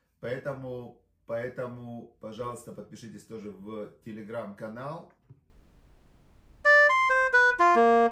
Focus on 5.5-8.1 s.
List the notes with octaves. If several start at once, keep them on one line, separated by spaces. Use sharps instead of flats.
D5
C6
C5
B4
F4
A#3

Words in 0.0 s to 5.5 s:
поэтому, поэтому, пожалуйста, подпишитесь тоже в телеграм-канал,